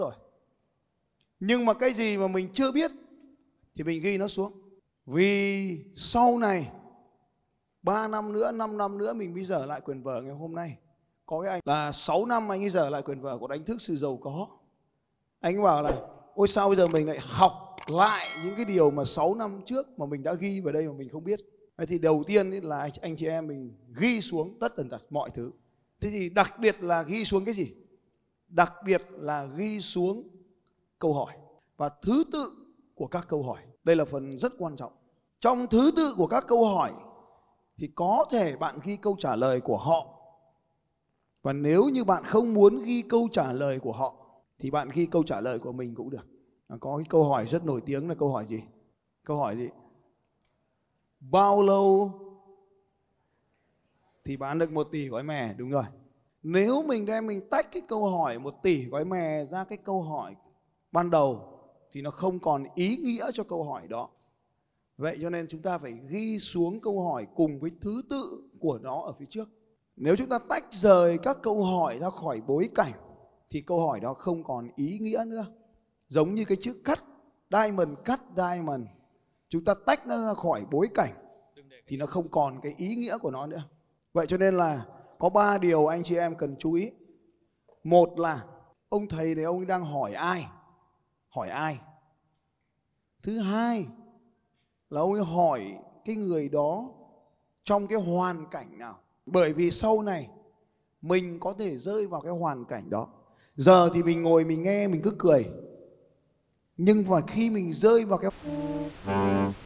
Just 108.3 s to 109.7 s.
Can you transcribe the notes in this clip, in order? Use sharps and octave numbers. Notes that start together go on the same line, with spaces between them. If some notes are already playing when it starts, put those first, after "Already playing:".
D#3 D4
G2 B2 G3 G#3